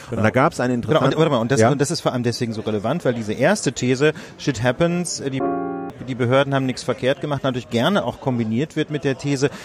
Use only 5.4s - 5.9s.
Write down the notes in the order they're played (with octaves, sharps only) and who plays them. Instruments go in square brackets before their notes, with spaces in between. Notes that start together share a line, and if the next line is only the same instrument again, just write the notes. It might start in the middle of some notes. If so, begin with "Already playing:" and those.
Already playing: [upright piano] F3 C#4 F4 G4 G#4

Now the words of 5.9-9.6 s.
die Behörden haben nichts verkehrt gemacht, natürlich gerne auch kombiniert wird mit der These,